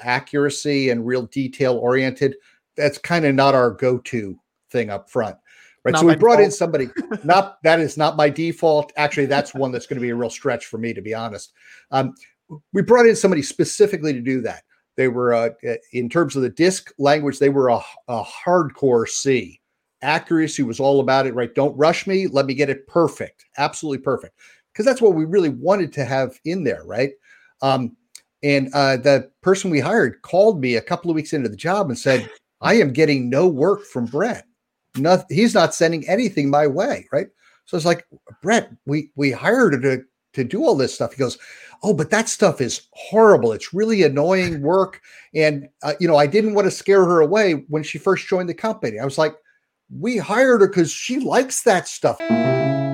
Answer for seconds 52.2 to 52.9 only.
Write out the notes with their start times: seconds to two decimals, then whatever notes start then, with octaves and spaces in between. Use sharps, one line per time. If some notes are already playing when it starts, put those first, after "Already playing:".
Already playing: E4
52.29 A#2
52.44 C3
52.60 C#3